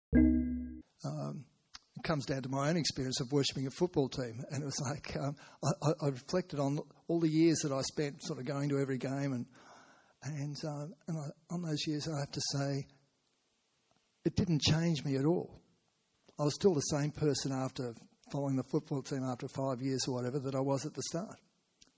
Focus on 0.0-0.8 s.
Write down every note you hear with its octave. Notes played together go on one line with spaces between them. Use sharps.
C#2 B3 D#4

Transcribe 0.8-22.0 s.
um, it comes down to my own experience of worshipping a football team. And it was like um, I, I, reflected on all the years that I spent sort of going to every game, and and, uh, and I, on those years, I have to say, it didn't change me at all. I was still the same person after following the football team after five years or whatever that I was at the start.